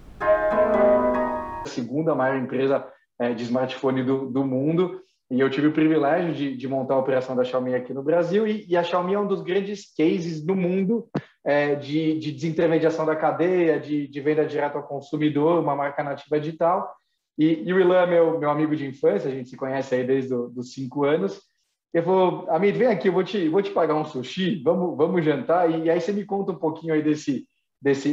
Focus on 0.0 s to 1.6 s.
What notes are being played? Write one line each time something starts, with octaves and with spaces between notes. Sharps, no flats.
D#4 F4 G#4
G#3 A3 B3
B2 G3 B4
G#5 A#5 C#6